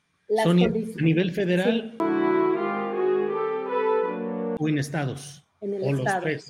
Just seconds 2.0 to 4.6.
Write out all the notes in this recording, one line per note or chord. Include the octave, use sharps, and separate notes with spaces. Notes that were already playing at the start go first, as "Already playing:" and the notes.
Already playing: D3 F3 G#3 E4 F#4
D#3 G#3 C4 F4 G4
F#4 G#4
G3 C4 G4 A4
A4 B4
F#3 A#3 D4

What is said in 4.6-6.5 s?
o en estados? En el Estado.